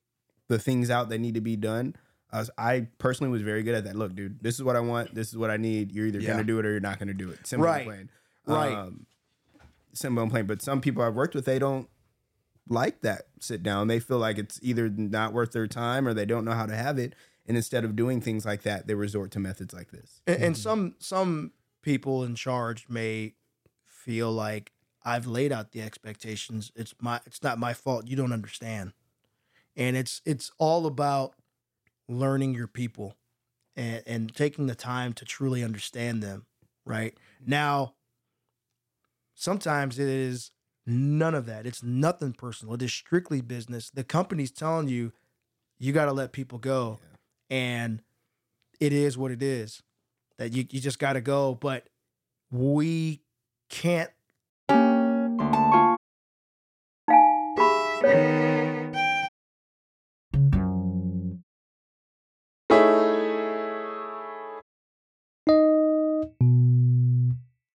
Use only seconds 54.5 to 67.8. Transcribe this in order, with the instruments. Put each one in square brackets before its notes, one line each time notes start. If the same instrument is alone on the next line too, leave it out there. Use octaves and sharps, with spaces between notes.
[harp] A#3 G4 [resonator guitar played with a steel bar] C#4
[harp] D2 C6
[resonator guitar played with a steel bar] A5
[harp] F4 G#5 C#6
[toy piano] D#4 F5 G#5
[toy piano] G4 G#4 B5 [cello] E5
[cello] D#3 B3 [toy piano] C#5
[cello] G5
[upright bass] C#3
F#2 F3
[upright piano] A3 D#4 E4 G#4 C#5 E5
[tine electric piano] D#4 D#5
B2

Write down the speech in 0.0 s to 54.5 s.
the things out that need to be done. I, I personally was very good at that. Look, dude, this is what I want. This is what I need. You're either Yeah. gonna do it or you're not gonna do it. Simple Right. plain. Right. Um, simple and plain. But some people I've worked with, they don't like that sit down. They feel like it's either not worth their time or they don't know how to have it. And instead of doing things like that, they resort to methods like this. And, and some some people in charge may feel like I've laid out the expectations. It's my it's not my fault. You don't understand. And it's it's all about learning your people and, and taking the time to truly understand them. Right. Now, sometimes it is none of that. It's nothing personal. It is strictly business. The company's telling you you got to let people go. And it is what it is that you, you just got to go. But we can't